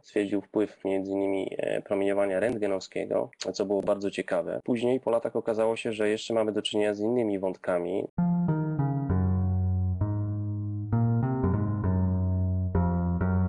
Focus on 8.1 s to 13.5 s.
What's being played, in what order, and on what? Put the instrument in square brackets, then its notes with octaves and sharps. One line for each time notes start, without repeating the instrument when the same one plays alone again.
[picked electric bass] F3
D#3
C#3
F#2
G#2
A#2
C3
F#2
G#2
F#2
F2
F#2